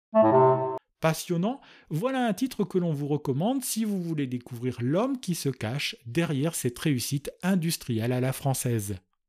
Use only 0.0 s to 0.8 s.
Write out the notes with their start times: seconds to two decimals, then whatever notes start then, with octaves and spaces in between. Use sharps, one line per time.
0.14 A3
0.23 A2
0.32 C3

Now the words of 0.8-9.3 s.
Passionnant, voilà un titre que l'on vous recommande si vous voulez découvrir l'homme qui se cache derrière cette réussite industrielle à la française.